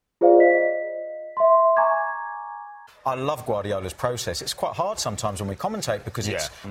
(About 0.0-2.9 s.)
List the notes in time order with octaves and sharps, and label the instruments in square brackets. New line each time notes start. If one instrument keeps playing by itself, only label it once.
[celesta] F4 G#4 C5 D5 F5
D#5 B6
E5 C6
G#5 A#5 C#6 D6 G#6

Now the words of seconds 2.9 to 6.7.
I love Guardiola's process. It's quite hard sometimes when we commentate because it's Yeah.